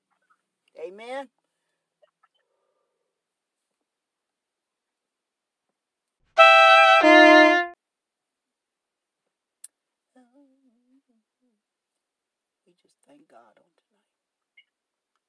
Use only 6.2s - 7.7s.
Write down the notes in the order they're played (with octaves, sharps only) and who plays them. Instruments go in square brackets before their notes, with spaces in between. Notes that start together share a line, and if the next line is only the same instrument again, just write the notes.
[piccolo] E5 [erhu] G5
[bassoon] D#4 [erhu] F4 [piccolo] C6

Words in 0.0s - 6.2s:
Amen.